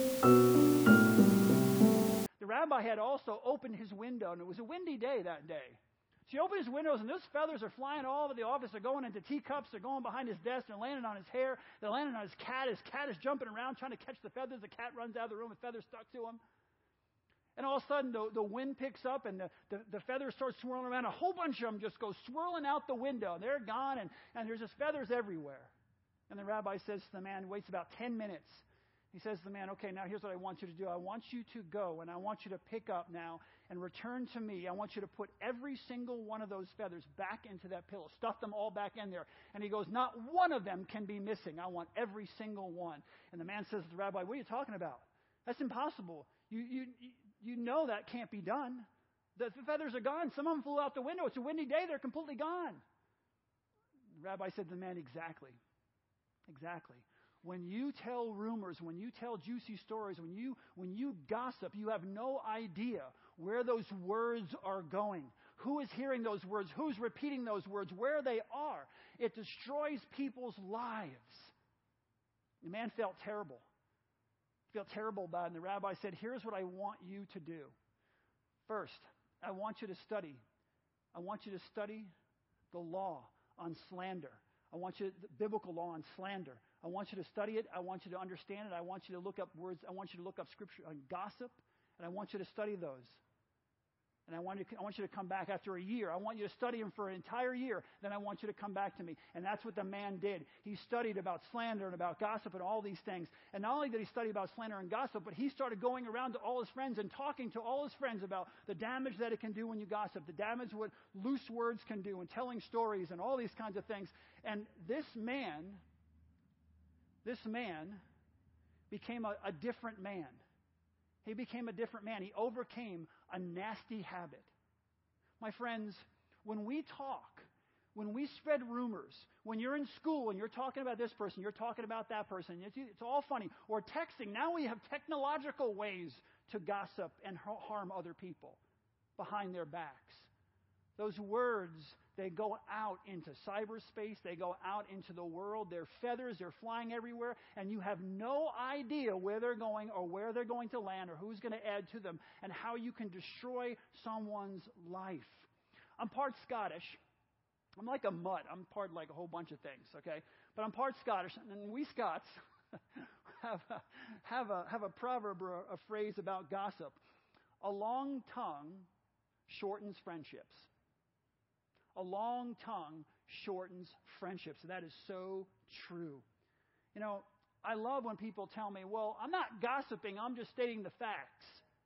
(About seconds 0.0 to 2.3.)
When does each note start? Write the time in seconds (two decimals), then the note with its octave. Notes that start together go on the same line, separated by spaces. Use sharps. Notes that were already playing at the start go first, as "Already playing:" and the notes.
Already playing: C4
0.23 B2 E6
0.55 D4
0.86 A2 F6
1.18 G3
1.49 C3
1.80 A3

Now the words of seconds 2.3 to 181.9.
The rabbi had also opened his window, and it was a windy day that day. So he opens windows, and those feathers are flying all over the office. They're going into teacups. They're going behind his desk. They're landing on his hair. They're landing on his cat. His cat is jumping around trying to catch the feathers. The cat runs out of the room with feathers stuck to him. And all of a sudden, the, the wind picks up, and the, the, the feathers start swirling around. A whole bunch of them just go swirling out the window. They're gone, and, and there's just feathers everywhere. And the rabbi says to the man, waits about 10 minutes he says to the man, Okay, now here's what I want you to do. I want you to go and I want you to pick up now and return to me. I want you to put every single one of those feathers back into that pillow. Stuff them all back in there. And he goes, Not one of them can be missing. I want every single one. And the man says to the rabbi, What are you talking about? That's impossible. You, you, you know that can't be done. The feathers are gone. Some of them flew out the window. It's a windy day. They're completely gone. The rabbi said to the man, Exactly. Exactly when you tell rumors, when you tell juicy stories, when you, when you gossip, you have no idea where those words are going. Who is hearing those words? Who's repeating those words? Where they are. It destroys people's lives. The man felt terrible. He felt terrible about it. And the rabbi said, Here's what I want you to do. First, I want you to study. I want you to study the law on slander. I want you the biblical law on slander. I want you to study it. I want you to understand it. I want you to look up words. I want you to look up scripture on gossip, and I want you to study those. And I want, you, I want you to come back after a year. I want you to study them for an entire year. Then I want you to come back to me. And that's what the man did. He studied about slander and about gossip and all these things. And not only did he study about slander and gossip, but he started going around to all his friends and talking to all his friends about the damage that it can do when you gossip, the damage what loose words can do, and telling stories and all these kinds of things. And this man this man became a, a different man. He became a different man. He overcame a nasty habit. My friends, when we talk, when we spread rumors, when you're in school and you're talking about this person, you're talking about that person, it's, it's, all funny. Or texting, now we have technological ways to gossip and harm other people behind their backs. Those words, they go out into cyberspace, they go out into the world. They're feathers, they're flying everywhere, and you have no idea where they're going or where they're going to land or who's going to add to them and how you can destroy someone's life. I'm part Scottish. I'm like a mutt. I'm part like a whole bunch of things, okay? But I'm part Scottish, and we Scots have a, have a, have a proverb or a phrase about gossip. A long tongue shortens friendships a long tongue shortens friendships. That is so true. You know, I love when people tell me, well, I'm not gossiping, I'm just stating the facts.